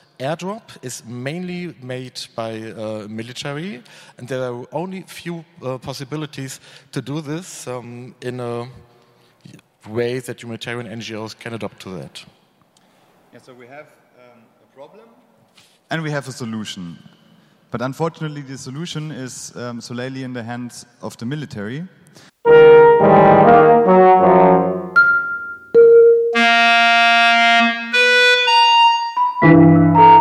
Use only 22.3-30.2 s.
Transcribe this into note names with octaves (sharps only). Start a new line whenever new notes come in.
C#2 D#3 A#4
A2 D#3 E3 G3 G#3
D#3 A#3
F#3
F#2 F3 F#3
F6
A#4
A#3
B4
A#5
B5
G2 E3 B6
E6
A4 A#5